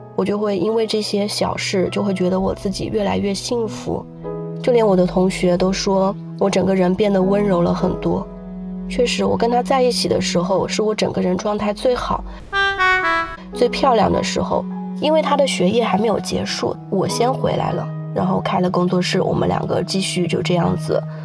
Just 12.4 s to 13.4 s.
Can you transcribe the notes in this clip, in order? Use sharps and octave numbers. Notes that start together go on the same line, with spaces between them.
G4
F#4
E4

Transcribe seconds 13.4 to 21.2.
最漂亮的时候。因为他的学业还没有结束，我先回来了，然后开了工作室，我们两个继续就这样子。